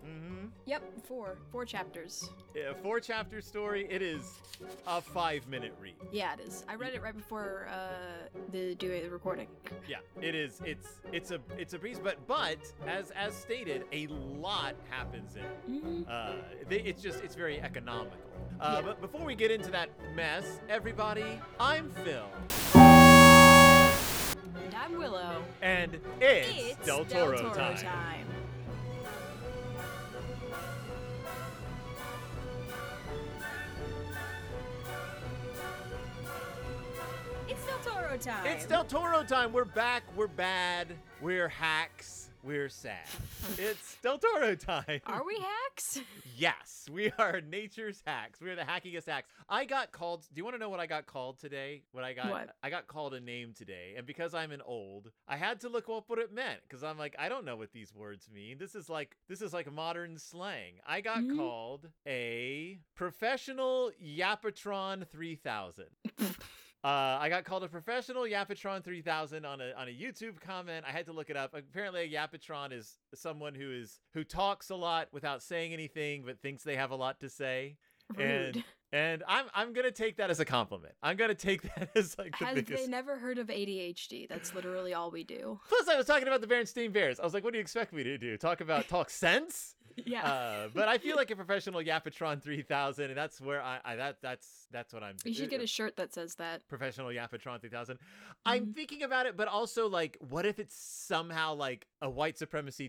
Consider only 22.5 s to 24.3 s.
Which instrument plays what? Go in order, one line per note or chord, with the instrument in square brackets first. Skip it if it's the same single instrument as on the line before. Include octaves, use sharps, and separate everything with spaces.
[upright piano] E2 G5 [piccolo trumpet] C#5